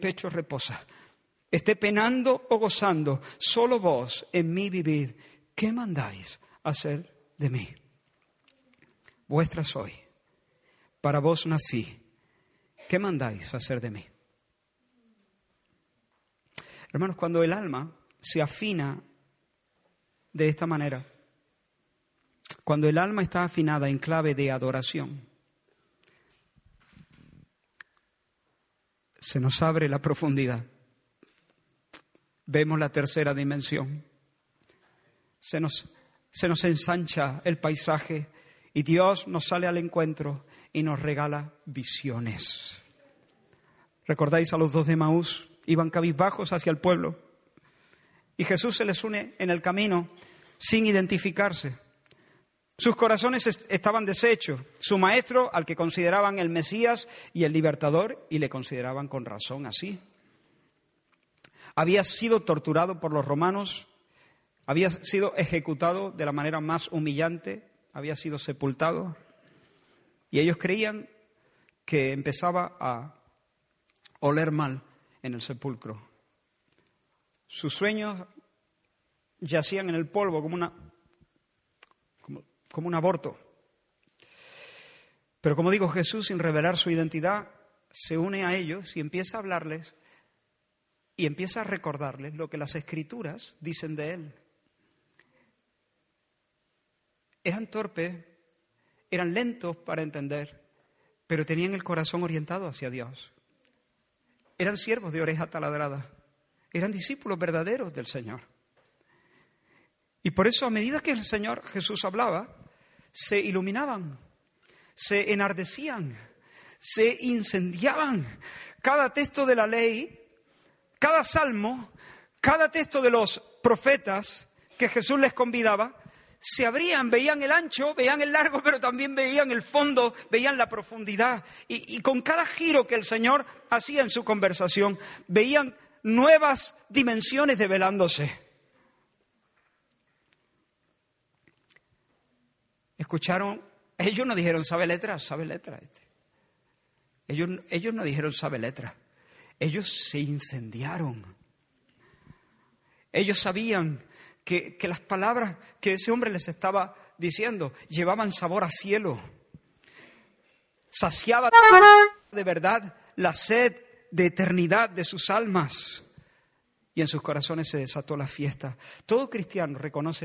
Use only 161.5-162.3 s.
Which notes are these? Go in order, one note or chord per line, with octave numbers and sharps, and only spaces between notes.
A#4
A4
F#4
G#4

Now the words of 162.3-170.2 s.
de verdad la sed de eternidad de sus almas y en sus corazones se desató la fiesta. Todo cristiano reconoce